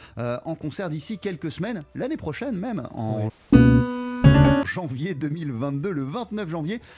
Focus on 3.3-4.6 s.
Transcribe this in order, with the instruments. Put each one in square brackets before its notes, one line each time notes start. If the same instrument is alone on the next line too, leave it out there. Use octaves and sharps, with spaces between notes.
[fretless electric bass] C#2 B2 A#3 C#4 [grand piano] B3
[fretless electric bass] E1 D2 C#3 [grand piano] C#4
[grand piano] D4
C#4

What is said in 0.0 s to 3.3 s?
euh, en concert d'ici quelques semaines, l'année prochaine même, en Oui.